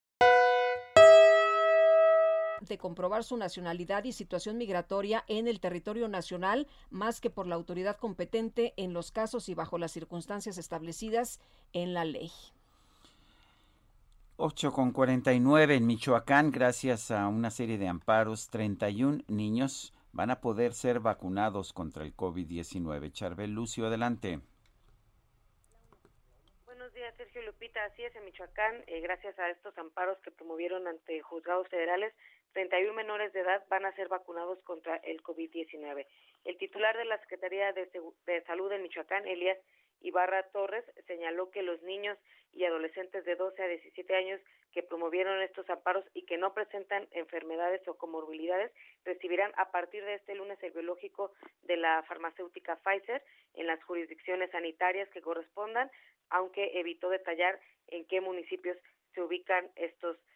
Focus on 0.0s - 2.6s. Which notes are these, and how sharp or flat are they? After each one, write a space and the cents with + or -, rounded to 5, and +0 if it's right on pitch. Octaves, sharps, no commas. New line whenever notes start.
B4 +5 F#5 -35
G#4 -40 E5 -35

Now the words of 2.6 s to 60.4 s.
de comprobar su nacionalidad y situación migratoria en el territorio nacional más que por la autoridad competente en los casos y bajo las circunstancias establecidas en la ley. 8 con 49 en Michoacán, gracias a una serie de amparos, 31 niños van a poder ser vacunados contra el COVID-19. Charbel Lucio, adelante. Buenos días, Sergio Lupita. Así es, en Michoacán, eh, gracias a estos amparos que promovieron ante juzgados federales, 31 menores de edad van a ser vacunados contra el COVID-19. El titular de la Secretaría de, Salud en Michoacán, Elías Ibarra Torres, señaló que los niños y adolescentes de 12 a 17 años que promovieron estos amparos y que no presentan enfermedades o comorbilidades recibirán a partir de este lunes el biológico de la farmacéutica Pfizer en las jurisdicciones sanitarias que correspondan, aunque evitó detallar en qué municipios se ubican estos